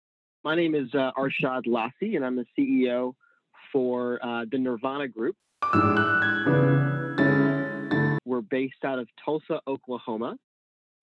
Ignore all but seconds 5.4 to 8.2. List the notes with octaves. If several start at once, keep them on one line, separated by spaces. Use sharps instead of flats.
D6
A2 G#3 D4 E6
F#6
G#6
C#3 E3 B3 D4
D3 G#3 C#4 E4 A6
D3 A3 E4 A6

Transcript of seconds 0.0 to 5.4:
My name is uh, Arshad Lasi, and I'm the CEO for uh, the Nirvana Group.